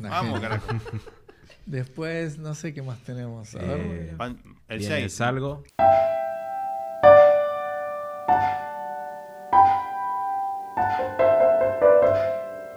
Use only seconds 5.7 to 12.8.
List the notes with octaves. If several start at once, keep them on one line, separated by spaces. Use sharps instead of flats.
E5 G5
D5 F#5
F#5 A5
G5 B5
F#5 A5
C5
C5 E5
C5 E5
C5
B4 D5
C5 E5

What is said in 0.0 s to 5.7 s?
Vamos, genia. carajo. Después, no sé qué más tenemos. A Eh, ver. Van- el Viene 6. Salgo.